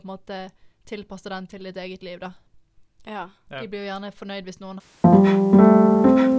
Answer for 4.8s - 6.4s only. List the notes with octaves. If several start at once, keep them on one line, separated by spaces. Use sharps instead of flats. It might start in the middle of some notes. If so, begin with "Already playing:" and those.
F3
G3
G3
A3
C4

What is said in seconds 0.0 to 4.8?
en måte tilpasse den til ditt eget liv, da. Ja. De blir jo gjerne fornøyd hvis noen